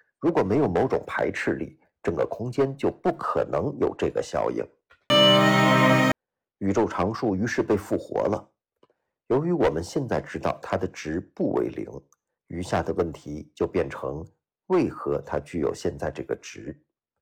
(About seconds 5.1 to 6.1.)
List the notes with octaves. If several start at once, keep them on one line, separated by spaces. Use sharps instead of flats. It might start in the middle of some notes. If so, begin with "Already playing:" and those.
Already playing: C3 D#3 G3 C4 D#4 D5
D#5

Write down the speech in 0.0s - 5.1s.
如果没有某种排斥力，整个空间就不可能有这个效应。